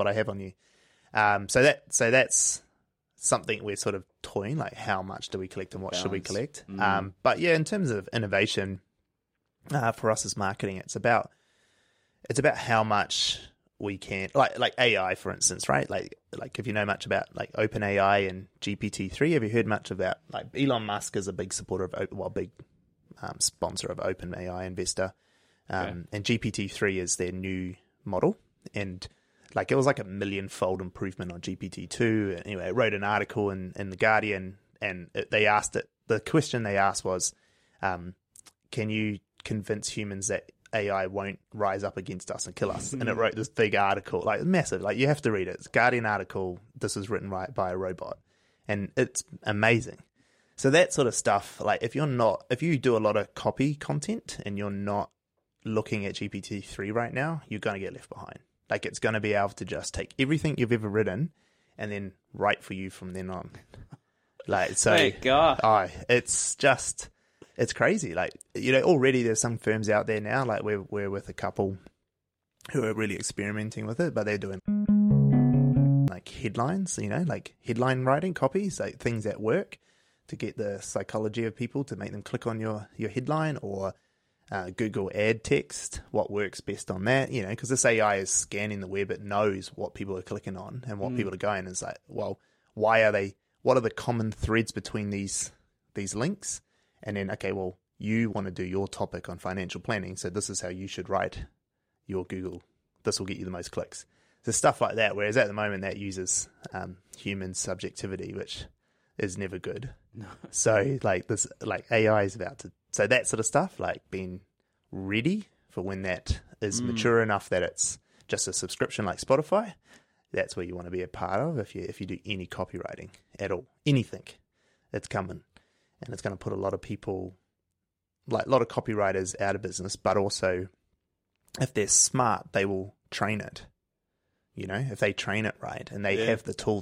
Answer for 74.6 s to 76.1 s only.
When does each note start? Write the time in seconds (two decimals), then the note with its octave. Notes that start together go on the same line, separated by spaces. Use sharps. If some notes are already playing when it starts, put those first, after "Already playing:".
74.68 G#3
74.88 G#3
75.10 C#3
75.33 B3
75.54 C#3
75.76 C#3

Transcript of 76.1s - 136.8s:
like headlines. You know, like headline writing copies, like things that work to get the psychology of people to make them click on your your headline or uh, Google ad text, what works best on that, you know, because this AI is scanning the web, it knows what people are clicking on and what people are going. It's like, well, why are they? What are the common threads between these these links? And then, okay, well, you want to do your topic on financial planning, so this is how you should write your Google. This will get you the most clicks. So stuff like that. Whereas at the moment that uses um, human subjectivity, which is never good. No. So like this, like AI is about to. So that sort of stuff, like being ready for when that is mature enough that it's just a subscription like Spotify. That's where you want to be a part of if you if you do any copywriting at all, anything, it's coming, and it's going to put a lot of people, like a lot of copywriters, out of business. But also, if they're smart, they will train it. You know, if they train it right and they Yeah. have the tool